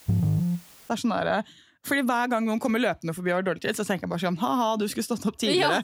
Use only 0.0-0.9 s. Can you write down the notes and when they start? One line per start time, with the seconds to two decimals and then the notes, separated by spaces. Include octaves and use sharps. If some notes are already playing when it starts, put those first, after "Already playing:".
0.08 G#2 F3
0.22 G#2 D#3
0.38 F3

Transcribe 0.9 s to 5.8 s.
er sånn der, fordi Hver gang noen kommer løpende forbi og har dårlig tid, så tenker jeg bare sånn Ha-ha, du skulle stått opp tidligere.